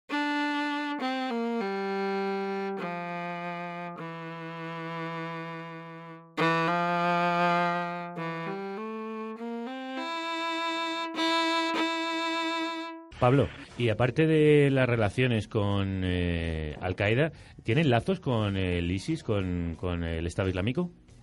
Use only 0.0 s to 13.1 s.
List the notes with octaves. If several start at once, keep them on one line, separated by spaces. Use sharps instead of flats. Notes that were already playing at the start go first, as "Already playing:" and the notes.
D4
C4
A#3
G3
F3
E3
E3
F3
E3
G3
A3
A#3
C4
E4
E4
E4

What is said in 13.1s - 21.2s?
Pablo, y aparte de las relaciones con eh, Al-Qaeda, ¿tienen lazos con el ISIS, con, con el Estado Islámico?